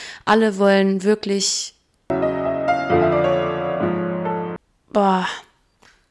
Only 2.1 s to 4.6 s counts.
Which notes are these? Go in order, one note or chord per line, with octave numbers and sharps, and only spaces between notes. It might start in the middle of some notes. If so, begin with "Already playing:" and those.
Already playing: E2 C#3 F#3 E5
D#5
E5
F5
F2 D3 F3 F5
E5
D5
C#5
G#2 F3
A4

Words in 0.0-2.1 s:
Alle wollen wirklich,